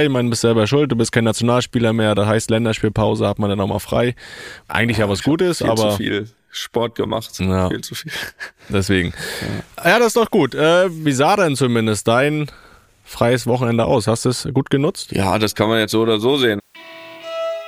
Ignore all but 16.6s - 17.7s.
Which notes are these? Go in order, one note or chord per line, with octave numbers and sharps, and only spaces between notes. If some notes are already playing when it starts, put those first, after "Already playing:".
E4 F#4
G#4 E5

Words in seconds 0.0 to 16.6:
Ich meine, du bist selber schuld. Du bist kein Nationalspieler mehr. Das heißt, Länderspielpause hat man dann auch mal frei. Eigentlich ja was Gutes, Viel aber zu viel Sport gemacht. Ja. Viel zu viel. deswegen. Ja, das ist doch gut. Äh, wie sah denn zumindest dein freies Wochenende aus? Hast du es gut genutzt? Ja, das kann man jetzt so oder so sehen.